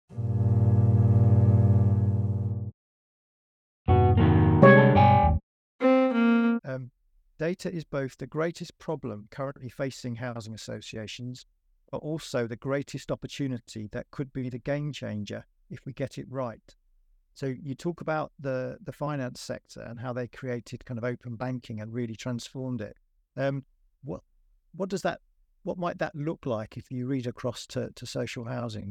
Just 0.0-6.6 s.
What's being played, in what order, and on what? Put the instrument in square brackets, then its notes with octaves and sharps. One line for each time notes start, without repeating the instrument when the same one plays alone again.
[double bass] G2 A#2
[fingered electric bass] F2 G#2 C3 [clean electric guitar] B3 F#4
[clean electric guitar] D#3 F#3 A#3
[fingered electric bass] C3 [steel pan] G3 G#3 C#5
[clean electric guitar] D3 G#4 A5
[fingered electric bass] G2 B2 [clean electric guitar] D5 G5 G#5
[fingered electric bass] G1 D#2
[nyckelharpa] C4
A#3